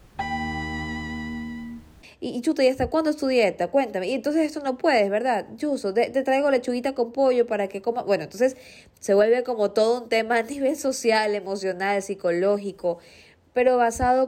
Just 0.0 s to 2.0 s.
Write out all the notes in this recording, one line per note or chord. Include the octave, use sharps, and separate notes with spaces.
D#2 A#3 G5 B5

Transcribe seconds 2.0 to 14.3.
Y, y chuta, ¿y hasta cuándo es tu dieta? Cuéntame. Y entonces esto no puedes, ¿verdad? Yuso, te, te traigo lechuguita con pollo para que coma. Bueno, entonces se vuelve como todo un tema a nivel social, emocional, psicológico, pero basado,